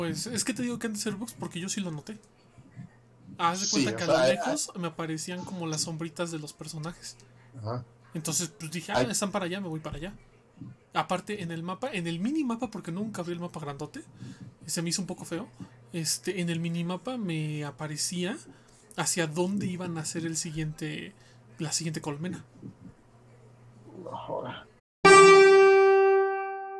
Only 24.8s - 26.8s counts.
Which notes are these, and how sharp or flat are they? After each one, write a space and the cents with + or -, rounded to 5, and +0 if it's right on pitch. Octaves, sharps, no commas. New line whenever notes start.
G4 -15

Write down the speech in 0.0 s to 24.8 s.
Pues es que te digo que han de ser bugs porque yo sí lo noté. Haz de Sí, cuenta que a lo lejos me aparecían como las sombritas de los personajes. Ajá. Entonces pues dije, ah, están para allá, me voy para allá. Aparte, en el mapa, en el minimapa, porque nunca abrí el mapa grandote, se me hizo un poco feo. Este, en el minimapa me aparecía hacia dónde iban a hacer el siguiente, la siguiente colmena. No.